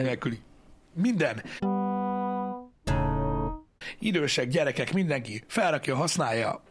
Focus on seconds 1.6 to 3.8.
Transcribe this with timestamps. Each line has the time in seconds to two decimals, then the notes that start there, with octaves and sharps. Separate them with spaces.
1.62 G3 B3
2.87 E1 A2 C#3 D#4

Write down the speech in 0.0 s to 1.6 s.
nélküli. Minden